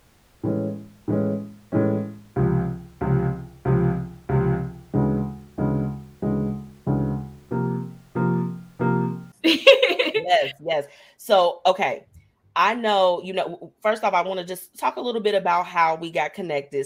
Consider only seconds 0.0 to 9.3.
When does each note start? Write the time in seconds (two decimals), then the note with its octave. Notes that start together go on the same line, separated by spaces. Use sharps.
0.43 A2 E3 G#3 C#4
1.08 A2 E3 G#3 C#4
1.72 A2 E3 G#3 C#4
2.36 C#2 C3 F3
3.01 C#2 C3 F3
3.65 C#2 C3 F3
4.29 C#2 C3 F3
4.94 D2 C#3 E3 G#3
5.58 D2 C#3 E3 G#3
6.22 D2 C#3 E3 G#3
6.86 D2 C#3 E3 G#3
7.51 C3 F3 A#3
8.15 C3 F3 A#3
8.79 C3 F3 A#3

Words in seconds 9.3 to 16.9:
yes, yes. So, okay. I know, you know, first off, I want to just talk a little bit about how we got connected.